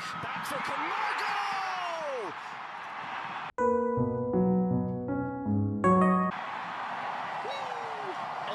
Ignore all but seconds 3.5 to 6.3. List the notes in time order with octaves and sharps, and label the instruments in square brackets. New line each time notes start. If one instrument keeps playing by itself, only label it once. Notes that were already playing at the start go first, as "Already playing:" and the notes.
[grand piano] A#3 [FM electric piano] B4
[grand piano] B2
F#3
B2
C#4
G#2
[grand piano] F#3 [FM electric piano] C#5
[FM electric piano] D#5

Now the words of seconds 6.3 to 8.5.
Woo!